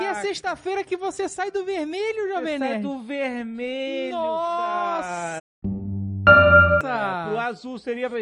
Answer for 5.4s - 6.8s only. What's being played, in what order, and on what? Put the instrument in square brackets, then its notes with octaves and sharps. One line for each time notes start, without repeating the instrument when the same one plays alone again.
[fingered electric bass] G2
[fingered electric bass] F2 [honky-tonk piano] D5 [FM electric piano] F6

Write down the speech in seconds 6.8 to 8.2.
cara. Pro azul seria...